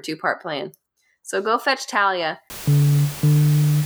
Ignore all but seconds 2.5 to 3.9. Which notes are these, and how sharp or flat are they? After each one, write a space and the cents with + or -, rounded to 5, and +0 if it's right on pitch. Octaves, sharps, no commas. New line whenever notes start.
D3 -30
D3 +25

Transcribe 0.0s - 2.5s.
two part plan. So go fetch Talia